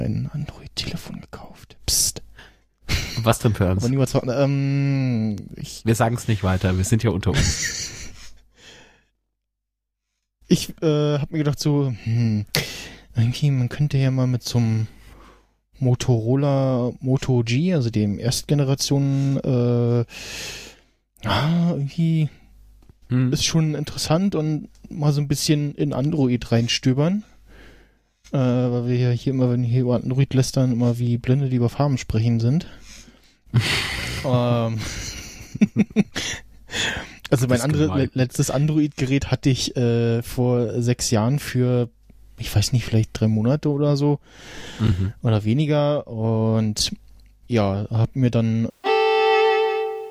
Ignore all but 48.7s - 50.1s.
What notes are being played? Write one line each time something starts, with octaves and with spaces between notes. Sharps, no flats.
G4 A4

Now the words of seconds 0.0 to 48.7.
ein Android-Telefon gekauft. Psst. Was denn für uns? ähm, Wir sagen es nicht weiter, wir sind ja unter uns. ich äh, habe mir gedacht so, hm, irgendwie, man könnte ja mal mit so einem Motorola Moto G, also dem Erstgeneration, äh, ah, irgendwie Hm. ist schon interessant und mal so ein bisschen in Android reinstöbern. Äh, weil wir ja hier immer, wenn wir hier über Android lästern, immer wie Blinde, die über Farben sprechen sind. Ähm, also mein andere, letztes Android-Gerät hatte ich äh, vor sechs Jahren für, ich weiß nicht, vielleicht drei Monate oder so Mhm. oder weniger und ja, hab mir dann